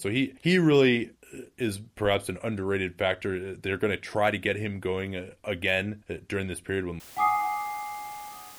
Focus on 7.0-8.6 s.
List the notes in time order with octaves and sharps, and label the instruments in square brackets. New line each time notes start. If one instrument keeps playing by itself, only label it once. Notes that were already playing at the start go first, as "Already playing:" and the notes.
[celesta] F#5 G#5 D6 D#6 C7